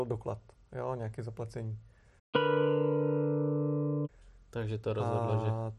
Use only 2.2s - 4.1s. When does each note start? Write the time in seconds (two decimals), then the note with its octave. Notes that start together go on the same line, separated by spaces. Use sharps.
2.35 D3 A#4 B4 B5